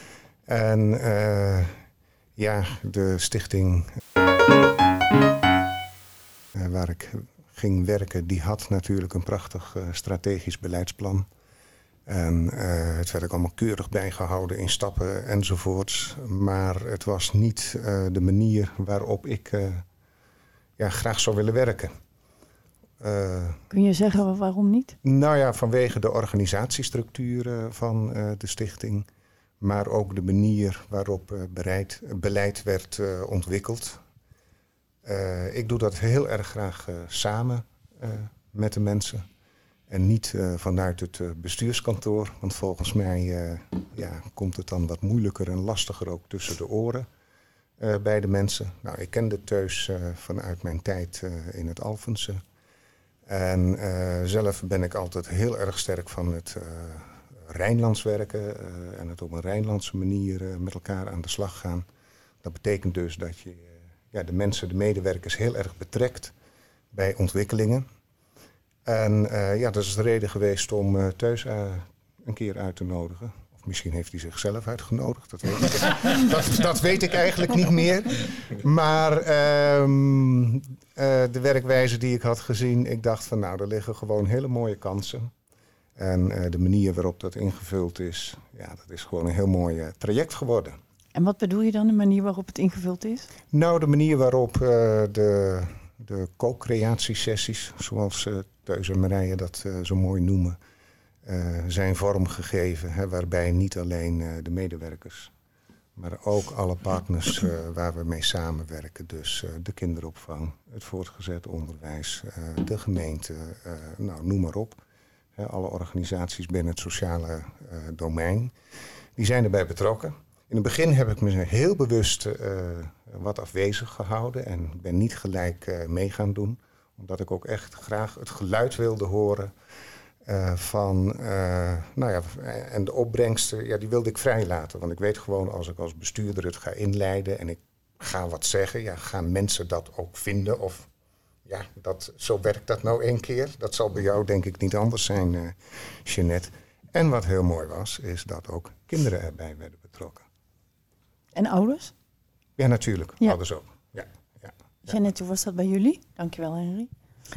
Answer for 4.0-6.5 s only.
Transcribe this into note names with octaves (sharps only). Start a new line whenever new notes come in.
F#2 A#4
C#5
A#4
C#3 G#3 C#5
A#4
F#2 G#5
F#5
C#3 G#3
D#5
F#2 F#5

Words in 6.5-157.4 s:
waar ik ging werken, die had natuurlijk een prachtig strategisch beleidsplan. En uh, het werd ook allemaal keurig bijgehouden in stappen enzovoorts. Maar het was niet uh, de manier waarop ik uh, ja, graag zou willen werken. Kun je zeggen waarom niet? Nou ja, vanwege de organisatiestructuur van de stichting. Maar ook de manier waarop bereid, beleid werd ontwikkeld. ik doe dat heel erg graag samen met de mensen. En niet uh, vanuit het uh, bestuurskantoor, want volgens mij uh, ja, komt het dan wat moeilijker en lastiger ook tussen de oren bij de mensen. Nou, ik ken de Teus vanuit mijn tijd in het Alphense. En zelf ben ik altijd heel erg sterk van het Rijnlands werken en het op een Rijnlandse manier met elkaar aan de slag gaan. Dat betekent dus dat je ja, de mensen, de medewerkers heel erg betrekt bij ontwikkelingen. En uh, ja, dat is de reden geweest om uh, Teus uh, een keer uit te nodigen. Of misschien heeft hij zichzelf uitgenodigd. Dat weet ik, dat, dat weet ik eigenlijk niet meer. Maar um, de werkwijze die ik had gezien, ik dacht van nou, er liggen gewoon hele mooie kansen. En de manier waarop dat ingevuld is, ja, dat is gewoon een heel mooi traject geworden. En wat bedoel je dan, de manier waarop het ingevuld is? Nou, de manier waarop de de co-creatiesessies, zoals uh, en Marije dat uh, zo mooi noemen, uh, zijn vormgegeven. Hè, waarbij niet alleen de medewerkers, maar ook alle partners waar we mee samenwerken. Dus de kinderopvang, het voortgezet onderwijs, de gemeente, nou, noem maar op. Alle organisaties binnen het sociale domein, die zijn erbij betrokken. In het begin heb ik me heel bewust uh, wat afwezig gehouden en ben niet gelijk uh, mee gaan doen, omdat ik ook echt graag het geluid wilde horen uh, van, nou ja, en de opbrengsten, ja, die wilde ik vrijlaten. Want ik weet gewoon als ik als bestuurder het ga inleiden en ik ga wat zeggen, ja, gaan mensen dat ook vinden of ja, dat, zo werkt dat nou één keer. Dat zal bij jou denk ik niet anders zijn, uh, Jeannette. En wat heel mooi was, is dat ook kinderen erbij werden betrokken. En ouders? Ja, natuurlijk. Ja. Ouders ook. Ja, ja, Jeannette, hoe was dat bij jullie? Dankjewel, Henry.